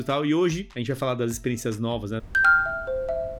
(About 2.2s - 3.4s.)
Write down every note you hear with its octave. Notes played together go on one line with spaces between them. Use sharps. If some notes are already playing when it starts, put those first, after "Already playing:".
G6
G5 F6
E5
C5
E5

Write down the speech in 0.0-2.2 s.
e tal. E hoje a gente vai falar das experiências novas, né?